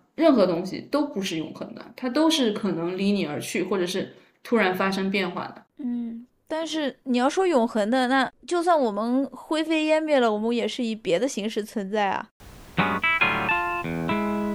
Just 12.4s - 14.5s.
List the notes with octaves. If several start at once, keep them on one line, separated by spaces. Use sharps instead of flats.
G2 F#3 G#3 B3 C#4
E4
A2 D3 F#3 G3 F4 G#5
F4 A5
E2
G#3 E4